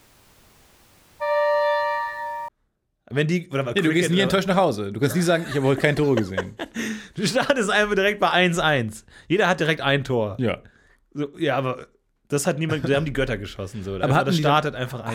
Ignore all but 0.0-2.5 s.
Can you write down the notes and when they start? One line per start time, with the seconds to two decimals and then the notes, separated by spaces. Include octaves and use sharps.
1.21 D5 A#5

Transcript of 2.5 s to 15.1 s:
Wenn die. Oder Ja, du gehst nie enttäuscht nach Hause. Du kannst nie sagen, ich habe heute kein Tor gesehen. Du startest einfach direkt bei 1-1. Jeder hat direkt ein Tor. Ja. So, ja, aber das hat niemand. Da haben die Götter geschossen. So. Aber Aber hatten das startet einfach 1-1.